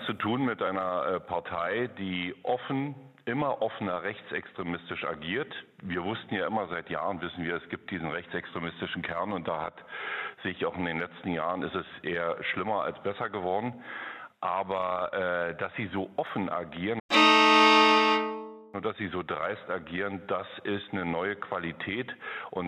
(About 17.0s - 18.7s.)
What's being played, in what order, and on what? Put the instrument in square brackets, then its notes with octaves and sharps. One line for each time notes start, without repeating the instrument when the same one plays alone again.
[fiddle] A3 D#4